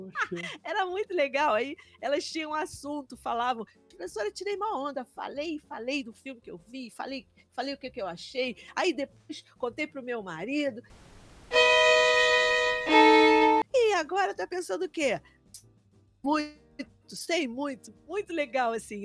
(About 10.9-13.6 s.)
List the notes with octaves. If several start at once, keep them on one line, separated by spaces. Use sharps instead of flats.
B4 D#5
D#4 A4